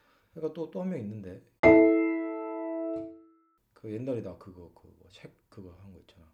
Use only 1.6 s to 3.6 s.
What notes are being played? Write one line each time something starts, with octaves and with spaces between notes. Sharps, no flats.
E4 A4 E5 C7